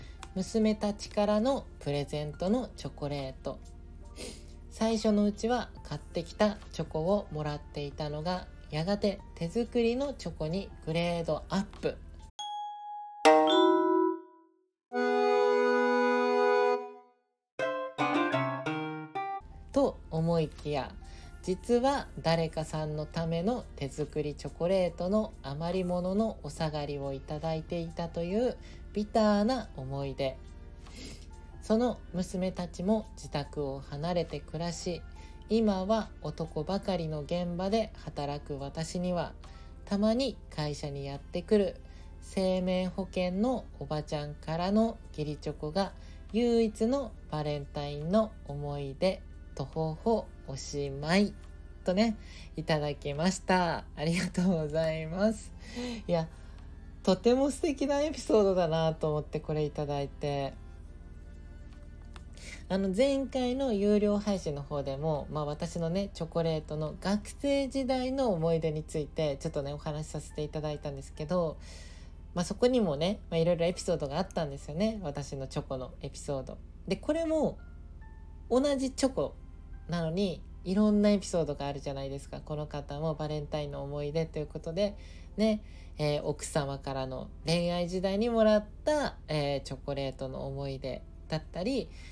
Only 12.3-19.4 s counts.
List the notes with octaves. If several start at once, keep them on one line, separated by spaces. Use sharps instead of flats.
G#5
D#3
E4 F#4 B5
B3 G#4 B4 F#5
C5 E5
B3 C4 D4 F#5 G#5
D4 D#4 F4 G4 C5
C3 C#4 C#5 E5
D#3 A#4
G4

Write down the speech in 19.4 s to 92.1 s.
と思いきや実は誰かさんのための手作りチョコレートの余り物のお下がりをいただいていたというビターな思い出その娘たちも自宅を離れて暮らし今は男ばかりの現場で働く私にはたまに会社にやってくる生命保険のおばちゃんからの義理チョコが唯一のバレンタインの思い出とほほおしまいとね、いただきました。ありがとうございます。いや、とても素敵なエピソードだなと思ってこれいただいて。あの前回の有料配信の方でも、まあ私のね、チョコレートの学生時代の思い出についてちょっとね、お話しさせていただいたんですけど、まあそこにもね、まあいろいろエピソードがあったんですよね。私のチョコのエピソード。で、これも同じチョコなのにいろんなエピソードがあるじゃないですか。この方もバレンタインの思い出ということでね、えー、奥様からの恋愛時代にもらった、えー、チョコレートの思い出だったり、